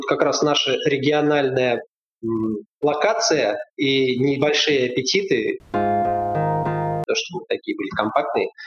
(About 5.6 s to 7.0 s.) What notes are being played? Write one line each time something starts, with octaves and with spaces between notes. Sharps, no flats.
G#2 F4
G#2
D#3
D#3 F4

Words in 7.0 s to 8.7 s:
то, что мы такие были компактные,